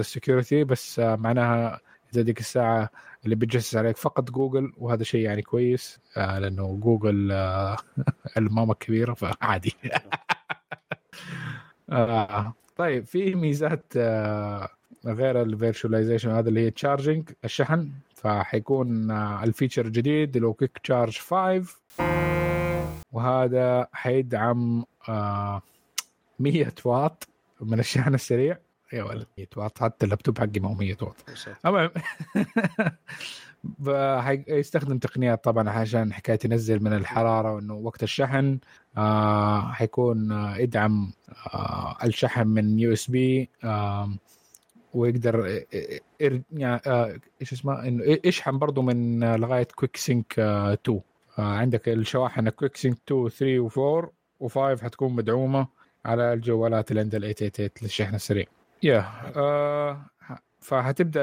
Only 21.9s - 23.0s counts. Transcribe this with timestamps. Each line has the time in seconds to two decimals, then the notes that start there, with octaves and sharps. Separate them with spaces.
21.99 G#1 D#2 F3 A#5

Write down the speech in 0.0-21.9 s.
لل security بس معناها إذا ديك الساعة اللي بتجسس عليك فقط جوجل وهذا شيء يعني كويس آه، لأنه جوجل آه، الماما الكبيره فعادي آه. طيب في ميزات آه، غير ال virtualization هذا اللي هي charging الشحن فحيكون آه، ال feature الجديد هو Quick Charge 5